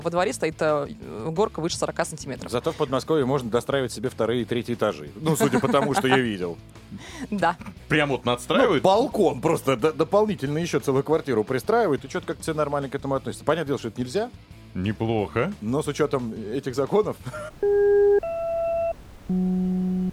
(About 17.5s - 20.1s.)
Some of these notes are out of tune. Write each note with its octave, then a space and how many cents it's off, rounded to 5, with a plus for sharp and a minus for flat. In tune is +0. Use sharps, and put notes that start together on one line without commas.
G#4 -40
E5 +25
F#3 -10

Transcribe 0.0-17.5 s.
во дворе стоит э, горка выше 40 сантиметров. Зато в Подмосковье можно достраивать себе вторые и третьи этажи. Ну, судя по тому, что я видел. Да. Прям вот надстраивают? Ну, балкон просто д- дополнительно еще целую квартиру пристраивают, и что-то как-то все нормально к этому относятся. Понятное дело, что это нельзя, Неплохо. но с учетом этих законов,